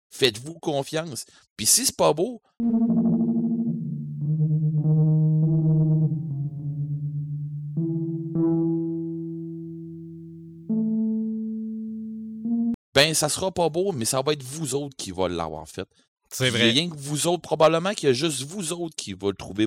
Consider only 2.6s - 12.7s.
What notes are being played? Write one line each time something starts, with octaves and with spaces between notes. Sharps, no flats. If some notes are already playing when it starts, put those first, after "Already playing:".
Already playing: A#3
A3
F3
F3
E3
D3
D3
D#3
D3
D#3
E3
D#3
D3
C#3
C#3
D3
D3
E3
E3
A3
A#3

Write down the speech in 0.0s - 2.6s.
Faites-vous confiance. Puis si c'est pas beau,